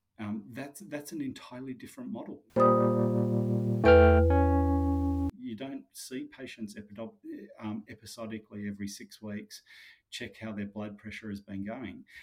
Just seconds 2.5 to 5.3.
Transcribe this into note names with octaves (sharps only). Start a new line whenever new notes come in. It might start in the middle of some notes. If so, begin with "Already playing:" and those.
A#2 G3 C5 D#6
E2 A3 B4 G5 F6
C#4